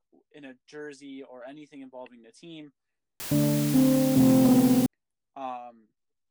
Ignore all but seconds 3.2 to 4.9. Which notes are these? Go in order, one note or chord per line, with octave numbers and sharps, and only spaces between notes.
D3 A3 D4
C4
C3 F3 A3 C4
B3